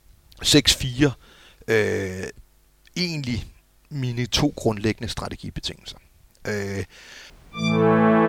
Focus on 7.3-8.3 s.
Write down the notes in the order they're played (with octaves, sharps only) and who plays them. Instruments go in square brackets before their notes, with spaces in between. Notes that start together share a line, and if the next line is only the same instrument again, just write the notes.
[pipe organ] A2 E3 A3 D6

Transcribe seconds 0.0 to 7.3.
6-4 øh, egentlig mine to grundlæggende strategibetingelser. Øh,